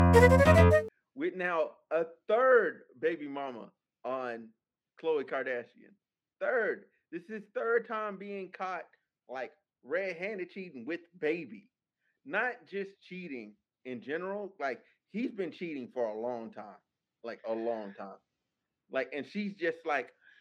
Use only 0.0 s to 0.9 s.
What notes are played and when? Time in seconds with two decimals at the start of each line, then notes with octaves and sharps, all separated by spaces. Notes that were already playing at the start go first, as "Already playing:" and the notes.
Already playing: F2
0.14 A#4
0.21 B4
0.30 C5
0.38 C#5
0.45 F2 D#5
0.55 E5
0.57 F2
0.71 D#5